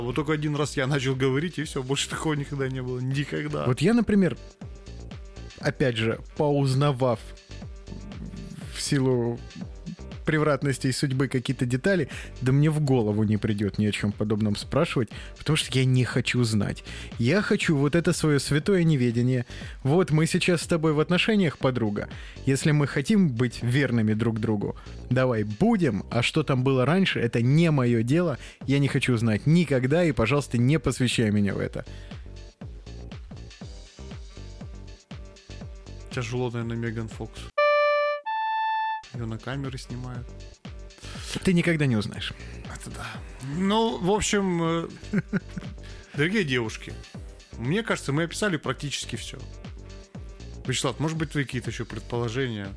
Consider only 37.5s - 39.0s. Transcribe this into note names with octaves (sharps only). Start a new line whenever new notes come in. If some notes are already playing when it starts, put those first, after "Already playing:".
D5
A5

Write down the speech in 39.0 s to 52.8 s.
Ее на камеры снимают. Ты никогда не узнаешь. Это да. Ну, в общем, э, дорогие девушки, мне кажется, мы описали практически все. Вячеслав, может быть, твои какие-то еще предположения?